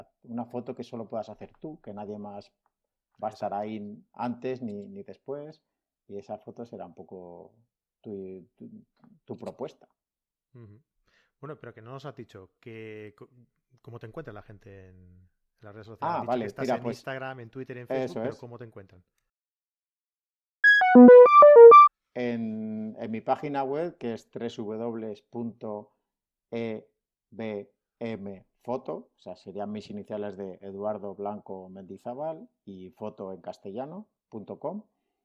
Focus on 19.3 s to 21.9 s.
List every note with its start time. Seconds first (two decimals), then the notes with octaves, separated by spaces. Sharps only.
20.64 G#6
20.81 F#5
20.95 B3
21.08 B4
21.26 D6
21.42 D5
21.56 A#4
21.71 D6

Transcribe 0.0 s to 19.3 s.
una foto que solo puedas hacer tú, que nadie más va a estar ahí antes ni, después, y esa foto será un poco tu, tu, propuesta. Bueno, pero que no nos has dicho que cómo te encuentra la gente en, las redes sociales. Ah, vale, estás en pues Instagram, en Twitter, en Facebook, pero ¿cómo te encuentran?